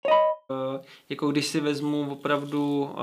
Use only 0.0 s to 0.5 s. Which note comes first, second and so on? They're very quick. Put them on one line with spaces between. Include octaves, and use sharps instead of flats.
C#5 D#5 B5